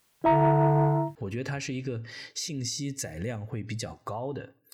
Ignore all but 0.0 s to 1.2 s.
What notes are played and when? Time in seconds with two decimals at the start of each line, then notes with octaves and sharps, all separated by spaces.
0.24 D3 E4 E5 A#5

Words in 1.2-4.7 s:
我觉得它是一个信息载量会比较高的。